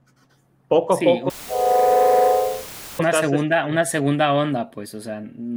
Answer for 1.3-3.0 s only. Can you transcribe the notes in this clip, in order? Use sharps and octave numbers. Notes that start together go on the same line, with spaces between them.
G#4 A4 B4 C5 D#5 F#5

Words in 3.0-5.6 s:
Una segunda, una segunda onda, pues, o sea,